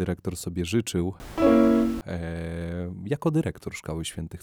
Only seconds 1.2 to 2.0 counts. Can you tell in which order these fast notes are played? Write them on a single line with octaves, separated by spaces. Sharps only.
E4 C#4 A#3